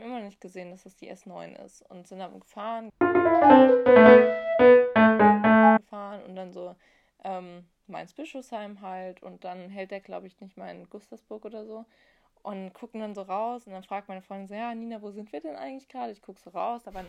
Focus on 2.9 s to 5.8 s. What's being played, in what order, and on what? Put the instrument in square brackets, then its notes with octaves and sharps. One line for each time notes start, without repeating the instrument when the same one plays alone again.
[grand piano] F4
F4
E4
[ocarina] F5
[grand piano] D4 [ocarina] G#5
[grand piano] C4 [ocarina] A5
[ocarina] B4
[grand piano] B3 [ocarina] C5
[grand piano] A3
[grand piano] B3 [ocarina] E5
[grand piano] B3
A3
G#3
A3
[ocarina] G#5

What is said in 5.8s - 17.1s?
gefahren und dann so ähm, Mainz-Bischofsheim halt. Und dann hält der, glaube ich, nicht mal in Gustavsburg oder so. Und gucken dann so raus und dann fragt meine Freundin so, ja, Nina, wo sind wir denn eigentlich gerade? Ich gucke so raus, da waren